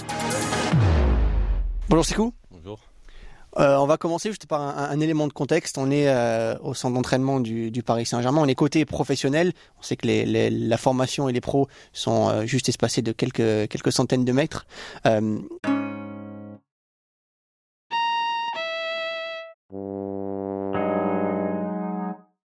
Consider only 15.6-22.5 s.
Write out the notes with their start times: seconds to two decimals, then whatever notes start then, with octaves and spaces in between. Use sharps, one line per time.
15.64 G#2 C#4
17.92 A#5
18.55 E5
19.73 G2
20.75 F#3 G#3 D#4